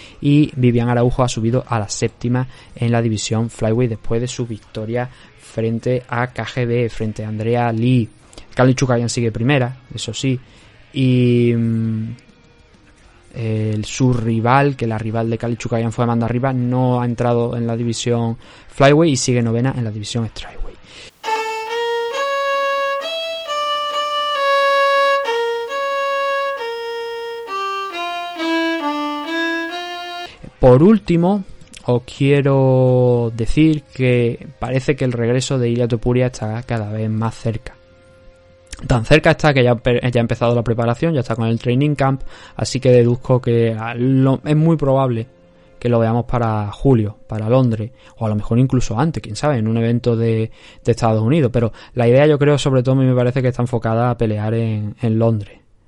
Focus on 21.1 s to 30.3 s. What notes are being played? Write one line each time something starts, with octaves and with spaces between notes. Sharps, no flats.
A4
A#4
C#5
E5
D5
D5
C#5
A#4
C#5
A#4
G4
F4
E4
D4
E4
F4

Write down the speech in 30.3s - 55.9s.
Por último, os quiero decir que parece que el regreso de Ilia Topuria está cada vez más cerca. Tan cerca está que ya, ha empezado la preparación, ya está con el training camp, así que deduzco que es muy probable que lo veamos para julio, para Londres, o a lo mejor incluso antes, quién sabe, en un evento de, Estados Unidos. Pero la idea yo creo sobre todo me parece que está enfocada a pelear en Londres,